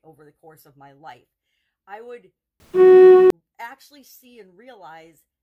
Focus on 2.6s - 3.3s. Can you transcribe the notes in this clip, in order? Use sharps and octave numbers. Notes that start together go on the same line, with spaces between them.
F#4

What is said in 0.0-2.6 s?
over the course of my life, I would